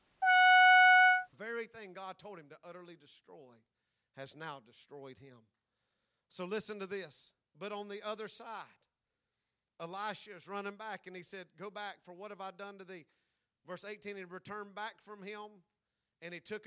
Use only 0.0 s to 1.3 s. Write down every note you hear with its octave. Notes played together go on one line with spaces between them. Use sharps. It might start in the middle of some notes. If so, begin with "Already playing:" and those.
F#5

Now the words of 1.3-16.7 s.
very thing God told him to utterly destroy has now destroyed him. So listen to this. But on the other side, Elisha is running back and he said, Go back, for what have I done to thee? Verse 18, he returned back from him and he took